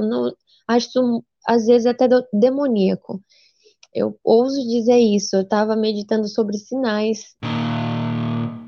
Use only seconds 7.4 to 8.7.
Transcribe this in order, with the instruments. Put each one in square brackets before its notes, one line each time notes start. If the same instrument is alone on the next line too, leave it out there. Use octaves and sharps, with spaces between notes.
[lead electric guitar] A#2 D#3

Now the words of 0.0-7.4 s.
Não, acho às vezes até demoníaco. Eu ouso dizer isso. Eu estava meditando sobre sinais,